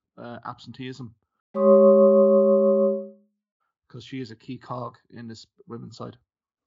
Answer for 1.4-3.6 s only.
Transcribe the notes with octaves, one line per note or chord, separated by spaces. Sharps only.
G#3 G4 C#5 C6 C#6 D#6